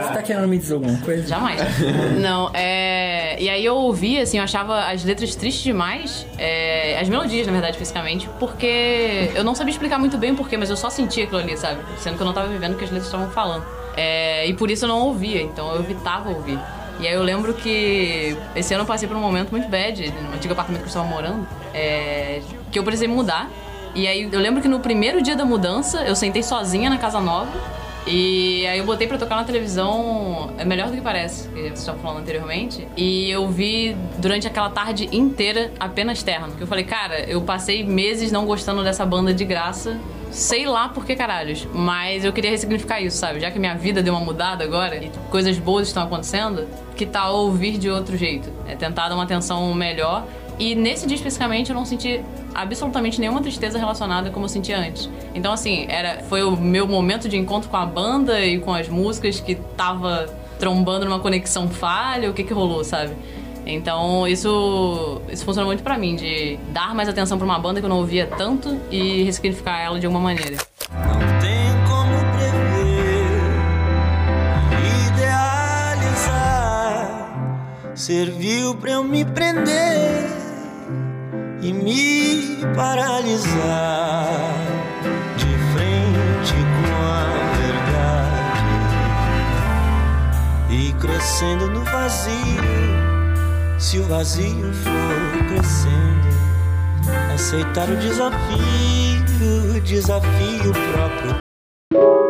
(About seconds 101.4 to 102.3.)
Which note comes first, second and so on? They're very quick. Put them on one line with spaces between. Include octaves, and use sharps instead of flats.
E4 C#5 G4 G#4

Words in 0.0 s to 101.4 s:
Você tá querendo me dizer alguma coisa? Jamais. Não, é. E aí eu ouvia, assim, eu achava as letras tristes demais, é, as melodias, na verdade, fisicamente, porque eu não sabia explicar muito bem o porquê, mas eu só sentia aquilo ali, sabe? Sendo que eu não tava vivendo o que as letras estavam falando. É, e por isso eu não ouvia, então eu evitava ouvir. E aí eu lembro que esse ano eu passei por um momento muito bad, no antigo apartamento que eu estava morando, é, que eu precisei mudar. E aí eu lembro que no primeiro dia da mudança, eu sentei sozinha na casa nova. E aí eu botei pra tocar na televisão É Melhor do que Parece, que vocês estavam falando anteriormente. E eu vi durante aquela tarde inteira apenas Terno. Que eu falei, cara, eu passei meses não gostando dessa banda de graça. Sei lá por que caralhos. Mas eu queria ressignificar isso, sabe? Já que minha vida deu uma mudada agora e coisas boas estão acontecendo, que tal ouvir de outro jeito? É tentar dar uma atenção melhor. E nesse dia especificamente eu não senti absolutamente nenhuma tristeza relacionada como eu sentia antes. Então assim, era foi o meu momento de encontro com a banda e com as músicas que tava trombando numa conexão falha, o que que rolou, sabe? Então, isso isso muito pra mim de dar mais atenção pra uma banda que eu não ouvia tanto e ressignificar ela de alguma maneira. tem como prever, idealizar. Serviu pra eu me prender e me paralisar de frente com a verdade e crescendo no vazio. Se o vazio for crescendo, aceitar o desafio, desafio o próprio